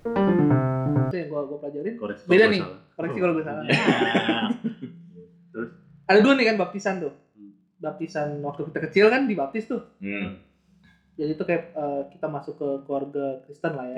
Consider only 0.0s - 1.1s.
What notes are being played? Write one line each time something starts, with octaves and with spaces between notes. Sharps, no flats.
A#3
G3
F3
D3
C3
D3
C3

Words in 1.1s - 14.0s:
sih gue gue pelajarin. koreksi Beda nih. salah. Koreksi kalau gue salah. Ya. Ada dua nih kan baptisan tuh. Hmm. Baptisan waktu kita kecil kan dibaptis tuh. Hmm. Jadi itu kayak eh, kita masuk ke keluarga Kristen lah ya.